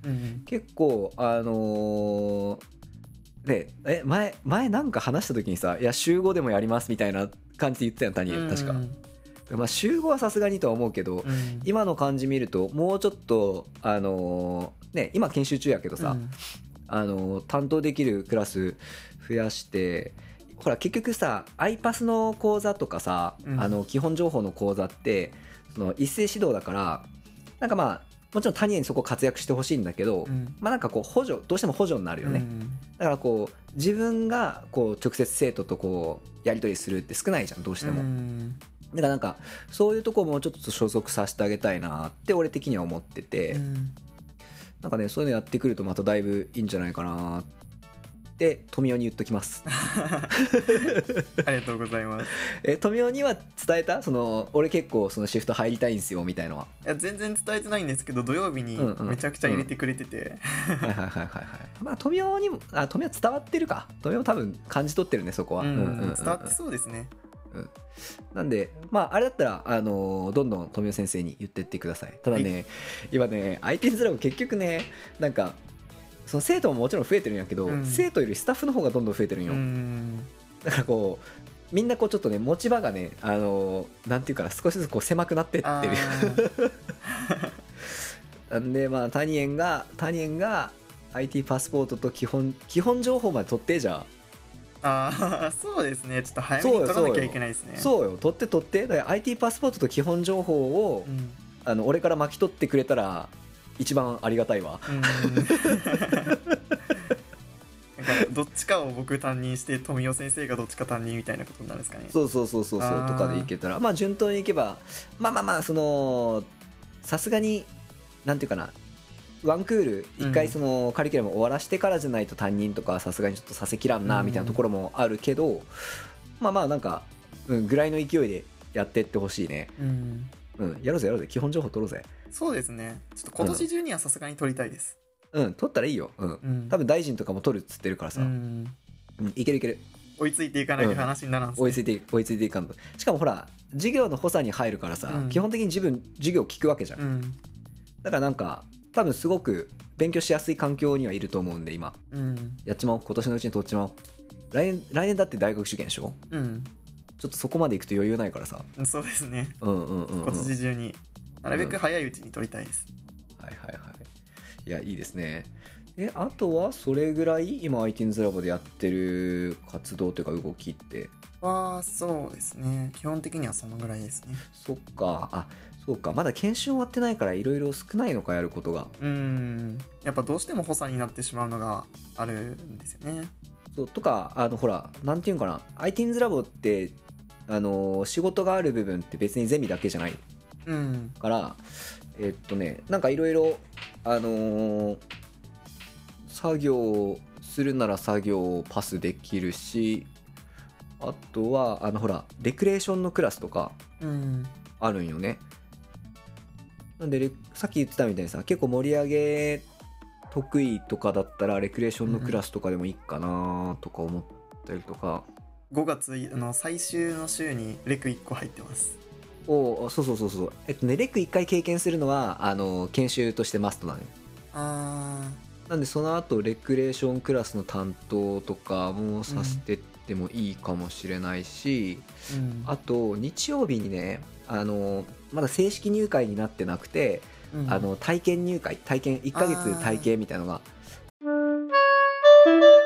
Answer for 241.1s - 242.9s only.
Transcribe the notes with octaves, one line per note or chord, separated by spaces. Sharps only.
D4
C#5
D5
E4
D5